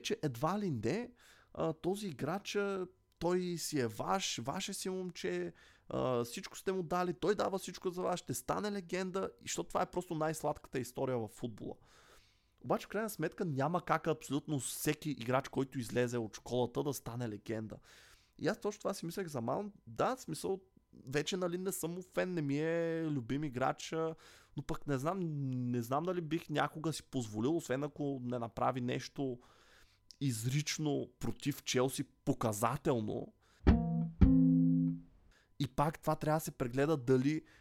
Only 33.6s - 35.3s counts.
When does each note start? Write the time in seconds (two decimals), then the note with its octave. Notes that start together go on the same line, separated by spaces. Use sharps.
33.67 E3 A#3
34.21 E3 C4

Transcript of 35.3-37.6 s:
И пак това трябва да се прегледа дали